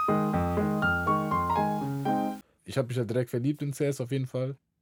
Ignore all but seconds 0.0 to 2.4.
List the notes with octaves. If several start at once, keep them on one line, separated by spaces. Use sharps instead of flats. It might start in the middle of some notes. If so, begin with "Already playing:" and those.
Already playing: D#6
D#3 G#3
F2
D#3 G#3
F2 F6
D#3 G#3 C#6
F2 C6
A#5
D#3 G#3 G#5
C#3
G#3 C4 D#4 G5